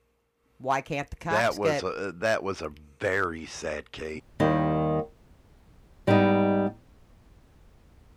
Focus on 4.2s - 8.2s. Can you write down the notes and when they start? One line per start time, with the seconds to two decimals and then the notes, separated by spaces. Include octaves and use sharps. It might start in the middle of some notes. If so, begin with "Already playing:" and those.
4.40 D#2 D#3 G3
6.07 G#2 G3 B3 D#4